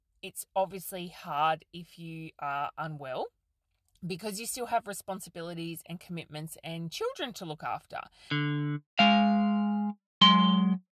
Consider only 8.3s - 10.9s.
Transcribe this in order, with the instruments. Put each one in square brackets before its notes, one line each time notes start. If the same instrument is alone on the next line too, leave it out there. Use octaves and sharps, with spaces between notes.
[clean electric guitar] D3
G#3 F5
F#3 G#3 C6